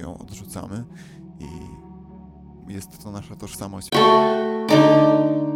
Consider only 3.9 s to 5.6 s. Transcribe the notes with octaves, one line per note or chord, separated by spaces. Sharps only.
A3 F#4 G5
D3 D#4 D6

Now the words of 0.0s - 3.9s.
ją odrzucamy i jest to nasza tożsamość